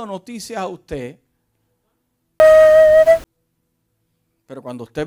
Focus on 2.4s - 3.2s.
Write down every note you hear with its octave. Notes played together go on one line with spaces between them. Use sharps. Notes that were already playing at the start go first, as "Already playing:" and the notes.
Already playing: D#5
E5